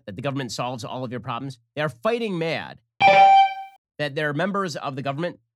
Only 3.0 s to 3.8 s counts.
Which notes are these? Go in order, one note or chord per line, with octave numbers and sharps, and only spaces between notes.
G5
D5
G5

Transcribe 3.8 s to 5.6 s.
that there are members of the government